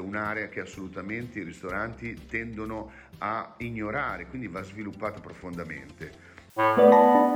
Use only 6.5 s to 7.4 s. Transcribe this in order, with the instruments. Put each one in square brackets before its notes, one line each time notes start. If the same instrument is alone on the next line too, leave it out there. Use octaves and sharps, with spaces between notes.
[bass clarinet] A2
[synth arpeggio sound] A3 B4 D5 [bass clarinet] B3
[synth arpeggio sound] A5 B5 A#6
D4